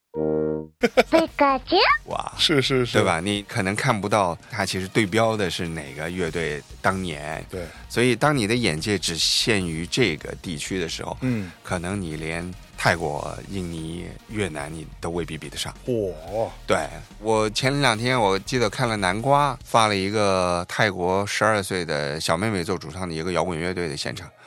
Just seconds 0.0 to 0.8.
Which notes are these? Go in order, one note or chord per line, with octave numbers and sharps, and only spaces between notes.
D#2 A#4